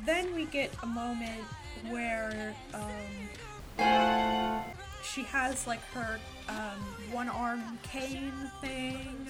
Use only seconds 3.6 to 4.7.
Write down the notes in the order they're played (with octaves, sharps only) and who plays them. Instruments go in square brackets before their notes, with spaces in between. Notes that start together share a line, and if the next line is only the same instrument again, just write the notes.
[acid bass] A3 [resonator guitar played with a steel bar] E4 C5 G#5 [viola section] F4 F#5 [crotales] C7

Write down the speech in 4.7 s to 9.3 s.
she has like her um, one arm cane thing.